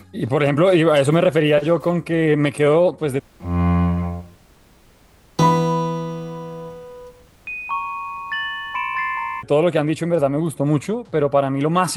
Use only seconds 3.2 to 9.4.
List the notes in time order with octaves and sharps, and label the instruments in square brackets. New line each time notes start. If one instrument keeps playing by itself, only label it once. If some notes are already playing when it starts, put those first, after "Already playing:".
[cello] F2
[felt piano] E3 B5 [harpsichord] B3
[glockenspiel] D#7
A#5 C#6
A6 F#7
B5 C6 C#7 D7 E7
C6 A6 C7
A#5 A6